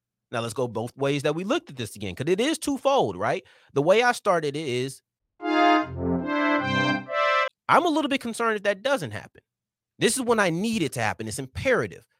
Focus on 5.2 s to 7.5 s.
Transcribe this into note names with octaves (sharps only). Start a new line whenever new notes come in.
D#4 F4 G#4 F5
F2 C3
D4 E4 C5
G2 C3 C5 G5
C5 D5 E5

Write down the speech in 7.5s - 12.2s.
I'm a little bit concerned if that doesn't happen. This is when I need it to happen. It's imperative